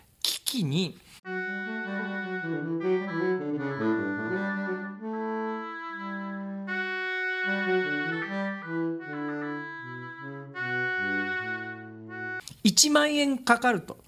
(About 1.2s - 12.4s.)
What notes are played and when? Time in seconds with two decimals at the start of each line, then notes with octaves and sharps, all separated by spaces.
1.26 F#3 F#4
1.45 G3
1.65 A3
1.84 G3
1.99 A3
2.03 G3
2.23 F#3
2.42 E3
2.53 D3
2.62 E3
2.80 F#3 G4
3.01 G3
3.07 E3 E4
3.20 F#3
3.39 D3
3.53 D3
3.58 C#3 D4
3.70 E4
3.77 A2 D4
3.97 G2
4.17 A2
4.28 F#3
4.36 G3
4.56 G3
4.67 F#3
4.75 G3
4.94 A3
5.13 E4
5.90 G3
6.68 F#4
7.46 G3
7.65 F#3
7.84 D3
8.03 E3
8.12 A4
8.23 G3 G4
8.43 G4
8.62 E3 B4
9.00 D3 F#4
9.14 E4
9.29 D4
9.42 E4
9.78 B2
10.16 C#3
10.56 B2 F#4
10.94 G2
11.33 A2
12.10 F#4